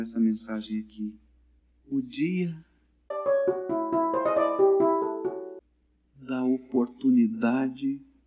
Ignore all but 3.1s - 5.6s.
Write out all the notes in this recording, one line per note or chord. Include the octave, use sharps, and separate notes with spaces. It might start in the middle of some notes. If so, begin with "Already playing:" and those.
Already playing: D5
C#5
F#4
E4
E4
C5
D#5
E4 D5
G4
E4
A4
F#4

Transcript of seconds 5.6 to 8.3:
da oportunidade